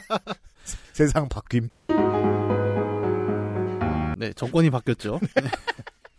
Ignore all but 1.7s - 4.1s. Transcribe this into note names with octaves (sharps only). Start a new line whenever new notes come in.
D#4
G#2 F#4
G#4
G#2 F#4
G#2 B4
G#2 G#4
F#3
G#2
F#3
D#2